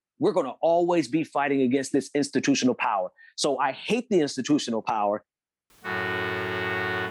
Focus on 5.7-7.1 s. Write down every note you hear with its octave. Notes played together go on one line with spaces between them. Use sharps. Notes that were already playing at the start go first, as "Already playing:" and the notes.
F#2 A2 F#4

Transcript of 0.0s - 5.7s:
we're going to always be fighting against this institutional power. So I hate the institutional power,